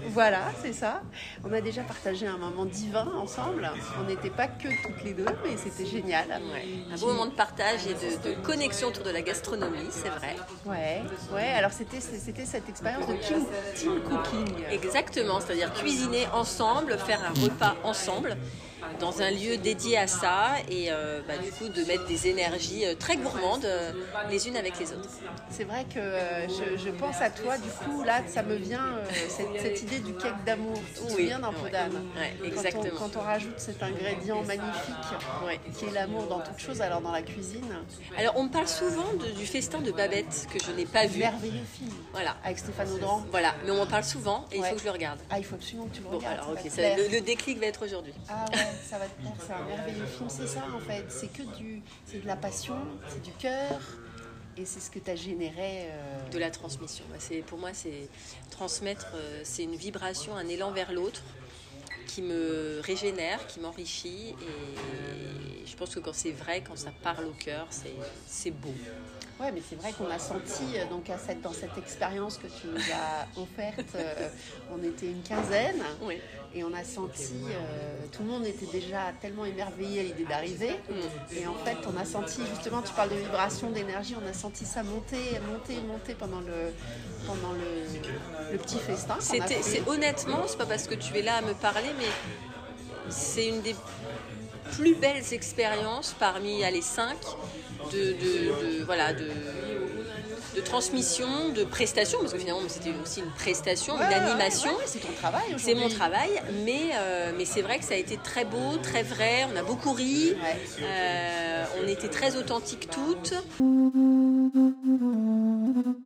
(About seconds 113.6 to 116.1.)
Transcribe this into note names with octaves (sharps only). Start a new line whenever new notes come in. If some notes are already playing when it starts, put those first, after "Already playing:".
Already playing: C4
C4
C4
C4
B3
A3
C4
B3
B3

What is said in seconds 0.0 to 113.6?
Voilà, c'est ça. On a déjà partagé un moment divin ensemble. On n'était pas que toutes les deux, mais c'était génial. Un beau moment de partage et de, connexion autour de la gastronomie, c'est vrai. Ouais, ouais. Alors c'était c'était cette expérience de team, team cooking. Exactement, c'est-à-dire cuisiner ensemble, faire un repas ensemble dans un lieu dédié à ça et euh, bah, du coup de mettre des énergies euh, très gourmandes euh, les unes avec les autres. C'est vrai que je, pense à toi, du coup là ça me vient cette, idée du cake d'amour, tout oui. vient d'un peu d'âme. exactement. Quand on, rajoute cet ingrédient magnifique qui est l'amour dans toute chose, alors dans la cuisine. Alors on me parle souvent du festin de Babette que je n'ai pas vu. Merveilleux film. Voilà. Avec Stéphane Audran. Voilà, mais on m'en parle souvent et il faut que je le regarde. Ah il faut absolument que tu le regardes. alors ok, le, le, déclic va être aujourd'hui. Ah ouais ça va te plaire, c'est un merveilleux film, c'est ça en fait, c'est que du, c'est de la passion, c'est du cœur, et c'est ce que tu as généré. Euh, de la transmission. Bah, c'est, pour moi, c'est transmettre, euh, c'est une vibration, un élan vers l'autre qui me régénère, qui m'enrichit, et je pense que quand c'est vrai, quand ça parle au cœur, c'est, beau. Ouais, mais c'est vrai qu'on a senti euh, donc à cette, dans cette expérience que tu nous as offerte, euh, on était une quinzaine et on a senti, euh, tout le monde était déjà tellement émerveillé à l'idée d'arriver. Mm. Et en fait, on a senti justement, tu parles de vibration, d'énergie, on a senti ça monter, monter, monter pendant le, pendant le, le petit festin. C'était, c'est honnêtement, c'est pas parce que tu es là à me parler, mais c'est une des plus belles expériences parmi les cinq de, voilà, de, de transmission, de prestation, parce que finalement c'était aussi une prestation, une animation. c'est ton travail. C'est mon travail, mais, euh, mais c'est vrai que ça a été très beau, très vrai. On a beaucoup ri, euh, on était très authentiques toutes.